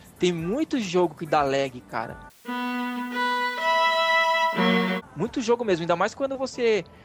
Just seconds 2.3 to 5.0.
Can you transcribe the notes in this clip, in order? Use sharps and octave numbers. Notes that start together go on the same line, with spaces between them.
B3
B4
E5 B5
F#3 A#3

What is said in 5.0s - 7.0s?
Muito jogo mesmo, ainda mais quando você